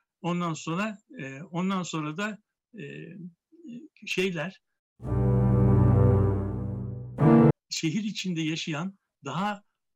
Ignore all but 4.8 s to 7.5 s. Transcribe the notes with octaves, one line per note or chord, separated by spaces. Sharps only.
B1 G2
D3 E3 A#3